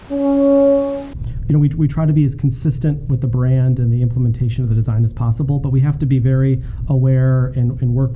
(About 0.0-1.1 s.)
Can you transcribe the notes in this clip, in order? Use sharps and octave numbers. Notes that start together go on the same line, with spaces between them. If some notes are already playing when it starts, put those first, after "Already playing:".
C#4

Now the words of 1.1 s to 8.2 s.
you know, we, we try to be as consistent with the brand and the implementation of the design as possible, but we have to be very aware and, and work